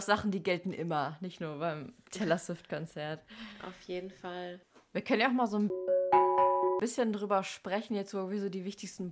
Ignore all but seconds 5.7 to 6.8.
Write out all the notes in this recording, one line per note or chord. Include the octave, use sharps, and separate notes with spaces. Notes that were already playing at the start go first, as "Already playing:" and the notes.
Already playing: F#4 C#5
C#5
F#4 G#5 B5
C#5 G#5 B5
F#4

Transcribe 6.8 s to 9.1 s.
bisschen drüber sprechen, jetzt wo wir so die wichtigsten